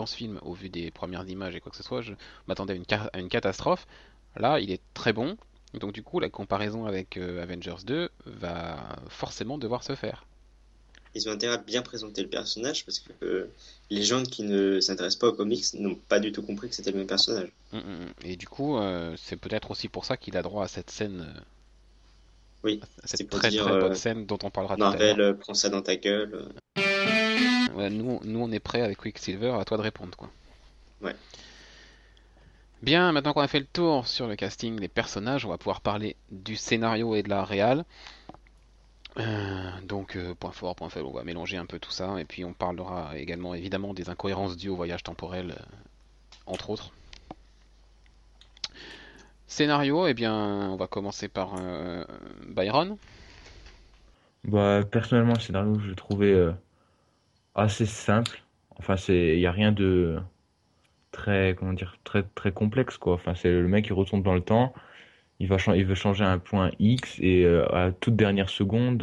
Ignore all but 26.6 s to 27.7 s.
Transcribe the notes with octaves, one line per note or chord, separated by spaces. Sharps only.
G3
A3
B3